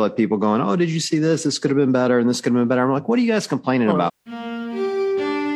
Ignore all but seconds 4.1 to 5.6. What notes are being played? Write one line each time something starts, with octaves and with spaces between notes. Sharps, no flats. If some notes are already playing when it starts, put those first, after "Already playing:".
A#3
G4
D4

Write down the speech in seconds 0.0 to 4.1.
have people going, Oh, did you see this? This could have been better and this could have been better. I'm like, what are you guys complaining oh, about?